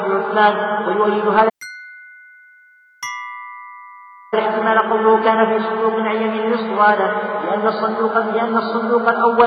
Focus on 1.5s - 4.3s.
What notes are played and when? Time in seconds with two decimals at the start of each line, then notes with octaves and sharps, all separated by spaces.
1.61 F#6 C7
3.03 B5 D6 B6 C7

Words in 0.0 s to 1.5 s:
عثمان ويؤيد هذا